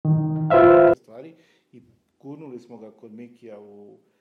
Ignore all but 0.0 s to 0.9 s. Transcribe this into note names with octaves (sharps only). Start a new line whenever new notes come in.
D#3
F4 B4 C5 E5 F5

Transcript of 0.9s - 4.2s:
stvari i gurnuli smo ga kod Mikija u,